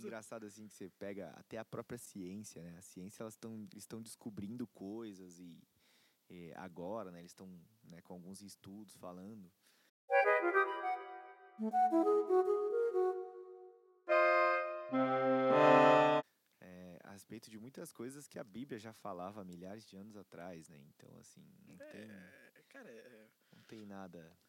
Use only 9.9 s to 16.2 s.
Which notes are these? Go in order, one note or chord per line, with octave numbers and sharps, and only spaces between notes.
B4 C#5 G5
G#4 B4 D#5
F4
G4 D#6
B5
F#5
A3
F#5
E4
G#4
F#4
G#4
A#4
F#4
F4 C5 D#5
C3 C4
D3 D#5